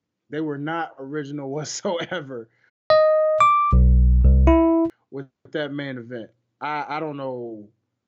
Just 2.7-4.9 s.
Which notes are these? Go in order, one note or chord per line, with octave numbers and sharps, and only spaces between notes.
D#5
D6
B1
C2
E4